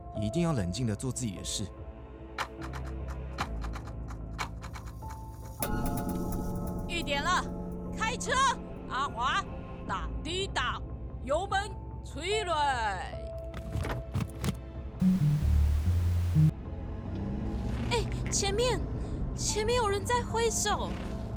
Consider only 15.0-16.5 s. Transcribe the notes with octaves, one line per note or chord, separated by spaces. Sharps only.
F#3
D3
D1
F2
D#3